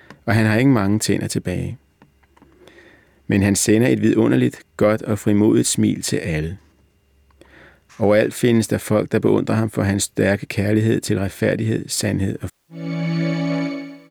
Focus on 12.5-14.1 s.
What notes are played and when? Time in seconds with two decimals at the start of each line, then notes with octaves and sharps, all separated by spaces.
12.68 E3 C#4 D5 C#7